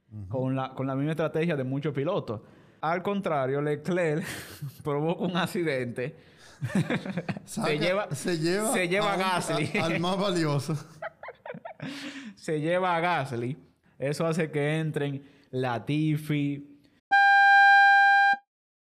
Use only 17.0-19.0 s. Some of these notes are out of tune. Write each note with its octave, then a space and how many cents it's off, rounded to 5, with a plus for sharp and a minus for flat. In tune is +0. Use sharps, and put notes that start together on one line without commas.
G5 +30